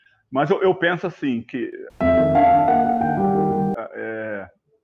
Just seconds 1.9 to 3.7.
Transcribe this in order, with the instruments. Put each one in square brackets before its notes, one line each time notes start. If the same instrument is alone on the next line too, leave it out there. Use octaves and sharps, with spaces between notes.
[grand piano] F2 E5
D#3
D4 F5
D4
A#3 F#5
A#3
D#3 G5
G3
D#3
G3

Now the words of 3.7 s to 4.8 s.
é,